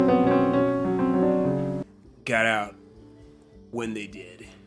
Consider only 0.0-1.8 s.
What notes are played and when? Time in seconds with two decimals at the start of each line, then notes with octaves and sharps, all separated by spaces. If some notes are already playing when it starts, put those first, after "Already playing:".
Already playing: B2 F#3 C4 C#4
0.08 B3
0.23 B2 C#4
0.31 C4
0.53 B2 C#4
0.85 F#3
0.99 C4
1.14 F#3
1.23 D4
1.45 C#3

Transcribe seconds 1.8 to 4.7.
got out when they did.